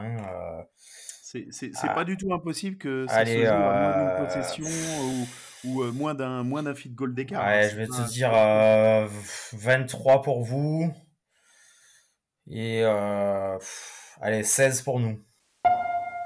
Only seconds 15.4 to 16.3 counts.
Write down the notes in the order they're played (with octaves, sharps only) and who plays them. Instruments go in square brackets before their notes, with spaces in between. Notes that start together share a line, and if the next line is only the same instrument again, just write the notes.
[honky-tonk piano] F5